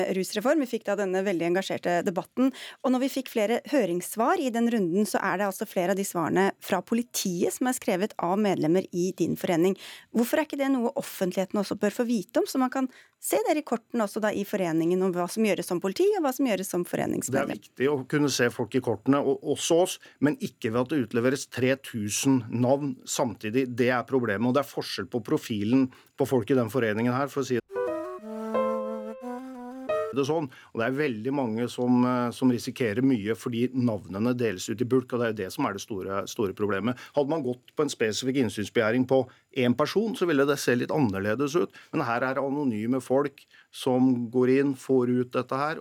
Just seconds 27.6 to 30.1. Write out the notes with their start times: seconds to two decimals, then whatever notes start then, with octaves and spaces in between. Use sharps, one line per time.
27.70 G4
27.75 B4
27.87 E4 D#5
28.04 F#4
28.21 A3
28.54 C5
29.21 B3
29.39 C4
29.55 B3
29.72 C4
29.89 A4 D#5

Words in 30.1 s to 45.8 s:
det sånn. Og det er veldig mange som, eh, som risikerer mye fordi navnene deles ut i bulk, og det er jo det som er det store, store problemet. Hadde man gått på en spesifikk innsynsbegjæring på én person, så ville det se litt annerledes ut. Men her er det anonyme folk som går inn, får ut dette her.